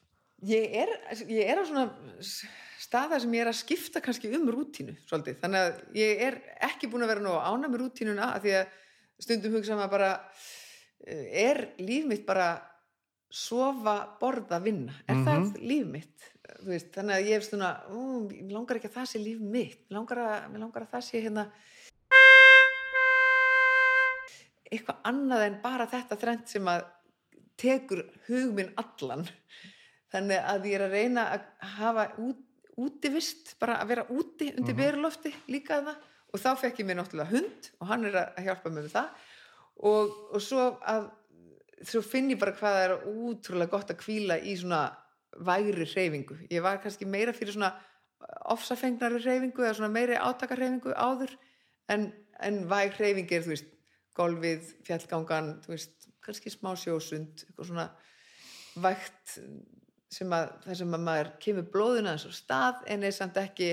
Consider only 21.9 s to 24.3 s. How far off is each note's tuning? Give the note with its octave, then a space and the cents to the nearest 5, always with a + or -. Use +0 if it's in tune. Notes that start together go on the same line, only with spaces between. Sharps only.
C5 +15
C5 -5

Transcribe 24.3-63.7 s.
eitthvað annað en bara þetta þrend sem að tekur hug minn allan. Þannig að ég er að reyna að hafa út, útivist bara að vera úti undir mm berulofti líka það og þá fekk ég mér náttúrulega hund og hann er að hjálpa mér með það. Og, og svo að svo finn ég bara hvað er útrúlega gott að hvíla í svona væri hreyfingu. Ég var kannski meira fyrir svona ofsafengnari hreyfingu eða svona meiri átakarhreyfingu áður en, en væg hreyfing er, þú veist, golfið, fjallgangan, þú veist, kannski smá sjósund, eitthvað svona vægt sem að, það sem að maður kemur blóðuna eins og stað en er samt ekki